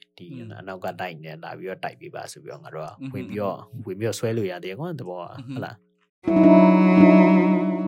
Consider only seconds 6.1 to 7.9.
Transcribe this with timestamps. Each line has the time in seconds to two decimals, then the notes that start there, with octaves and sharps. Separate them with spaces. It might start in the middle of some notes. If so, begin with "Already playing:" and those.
6.28 F#3 E4
6.36 D#4
6.43 D4 E4
6.97 D#4
7.01 D4 E4